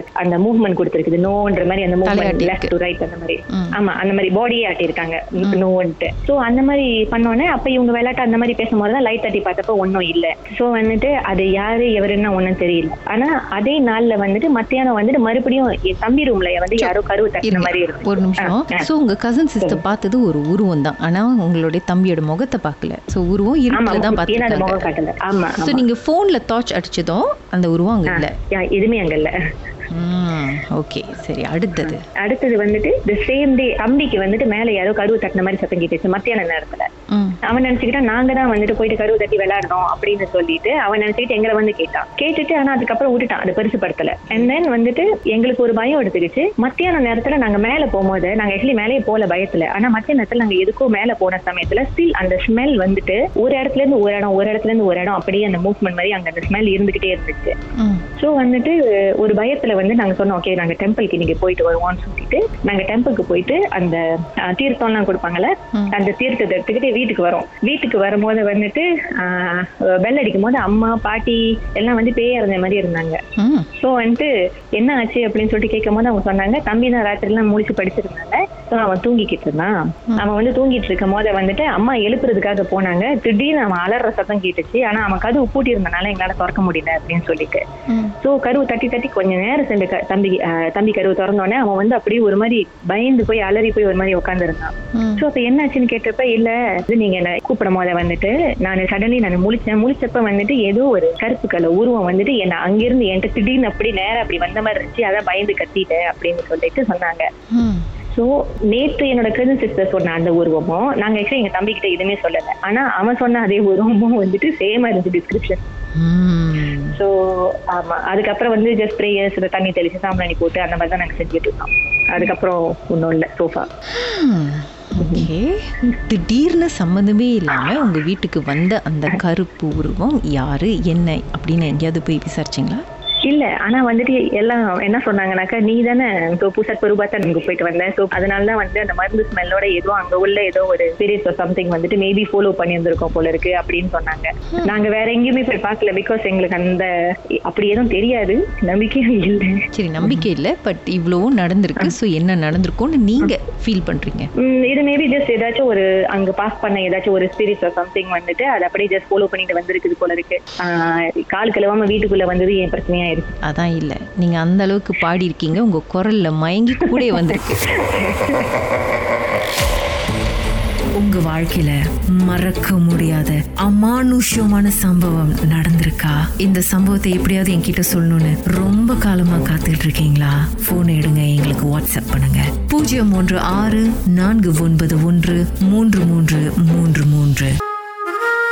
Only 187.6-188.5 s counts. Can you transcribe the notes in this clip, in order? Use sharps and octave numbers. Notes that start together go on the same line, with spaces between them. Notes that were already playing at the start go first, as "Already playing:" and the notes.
Already playing: G#4
F4
G#4
A#4